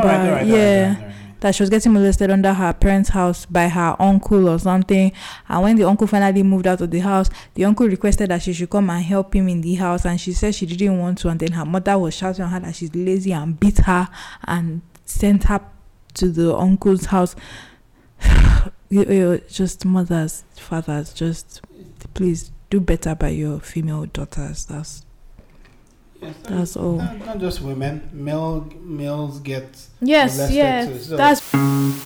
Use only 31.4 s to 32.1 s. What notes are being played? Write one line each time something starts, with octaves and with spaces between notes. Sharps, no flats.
C#3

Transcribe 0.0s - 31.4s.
oh, All right, right, yeah. all right, all right. That she was getting molested under her parents' house by her uncle or something. And when the uncle finally moved out of the house, the uncle requested that she should come and help him in the house. And she said she didn't want to. And then her mother was shouting on her that she's lazy and beat her and sent her to the uncle's house. Just mothers, fathers, just please do better by your female daughters. That's Yes, That's all. Not, not just women. Male males get. yes, yes, so- that's